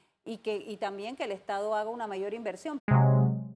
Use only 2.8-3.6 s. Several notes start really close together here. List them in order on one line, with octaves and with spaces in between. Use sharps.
G#3 C3 F#3